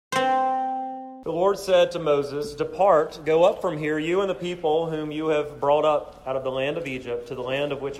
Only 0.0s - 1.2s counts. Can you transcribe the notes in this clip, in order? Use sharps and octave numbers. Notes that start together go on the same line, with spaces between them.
C4 C5